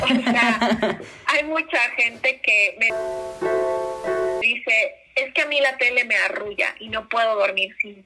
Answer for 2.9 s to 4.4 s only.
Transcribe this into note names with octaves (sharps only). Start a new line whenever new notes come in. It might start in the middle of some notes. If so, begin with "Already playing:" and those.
Already playing: F#4 A4 C5 E5
F#4 A4 C5 E5
F#4 A4 C5 E5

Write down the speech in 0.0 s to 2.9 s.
O sea, hay mucha gente que me